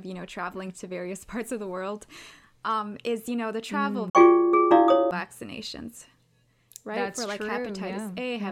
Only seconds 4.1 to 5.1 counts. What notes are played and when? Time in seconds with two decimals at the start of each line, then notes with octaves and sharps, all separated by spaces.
4.15 F4 F#4 G#4 D5 G5 C#6
4.53 G#4
4.71 D4 E4 F#4 D5 F5 D#6
4.88 C#5 D#6